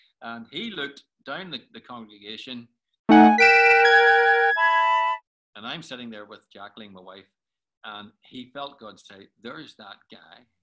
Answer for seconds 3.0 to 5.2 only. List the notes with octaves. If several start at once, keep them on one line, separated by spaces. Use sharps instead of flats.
A3 D#4 F#5 G#5
A#4 G5 F#6 B6 D7 E7
G#6
E5 A5 B5